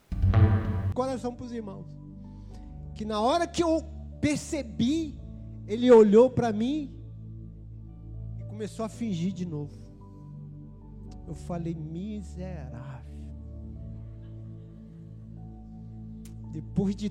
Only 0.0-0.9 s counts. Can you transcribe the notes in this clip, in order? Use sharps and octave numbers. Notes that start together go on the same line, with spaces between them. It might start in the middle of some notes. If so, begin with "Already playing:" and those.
G2
F#2
A2
G2
F#2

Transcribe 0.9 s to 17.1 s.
coração para os irmãos. Que na hora que eu percebi, ele olhou para mim e começou a fingir de novo. Eu falei, miserável. Depois de